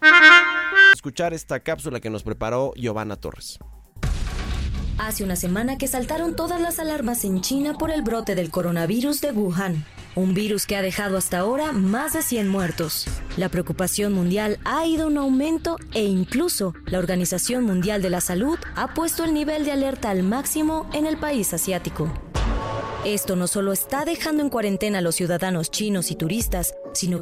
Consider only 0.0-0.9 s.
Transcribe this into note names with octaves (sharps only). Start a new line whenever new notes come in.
D#4
F4
D#4
F4
G4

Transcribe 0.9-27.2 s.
escuchar esta cápsula que nos preparó Giovanna Torres. Hace una semana que saltaron todas las alarmas en China por el brote del coronavirus de Wuhan, un virus que ha dejado hasta ahora más de 100 muertos. La preocupación mundial ha ido en aumento e incluso la Organización Mundial de la Salud ha puesto el nivel de alerta al máximo en el país asiático. Esto no solo está dejando en cuarentena a los ciudadanos chinos y turistas, sino